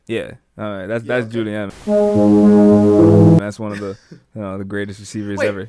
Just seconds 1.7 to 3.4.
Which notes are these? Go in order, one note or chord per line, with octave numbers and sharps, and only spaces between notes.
G#3
G#2
G#3
G#2
E3